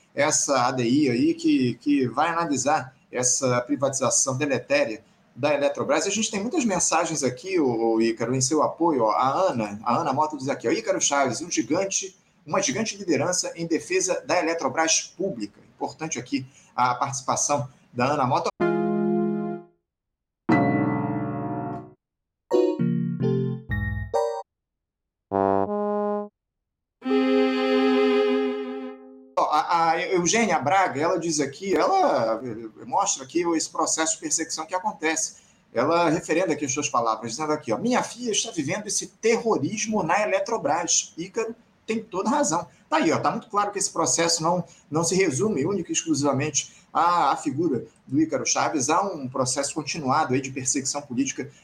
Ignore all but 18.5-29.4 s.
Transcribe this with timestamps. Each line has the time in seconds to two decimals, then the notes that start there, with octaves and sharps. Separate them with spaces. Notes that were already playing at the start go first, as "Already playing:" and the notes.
18.60 E3 G#3 F4
20.49 B1 G#2 D3 C#4 F5 B6
22.51 D#4 F4 F#4 B4 C#5 A#5
22.79 C#3 F3 A#3
23.20 C3 F3 A3 G4 A4
23.69 B1 E2 G#2 A#6
24.14 A#4 C#5 D5 G5 A#5 B5
25.32 G2
25.67 G#3
27.06 C4 G#4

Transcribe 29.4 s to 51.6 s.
A, a Eugênia Braga, ela diz aqui, ela mostra aqui esse processo de perseguição que acontece. Ela referenda aqui as suas palavras, dizendo aqui, ó, minha filha está vivendo esse terrorismo na Eletrobras. Ícaro, tem toda razão. Tá aí, ó, tá muito claro que esse processo não, não se resume única e exclusivamente à, à figura do Ícaro Chaves, há um processo continuado aí de perseguição política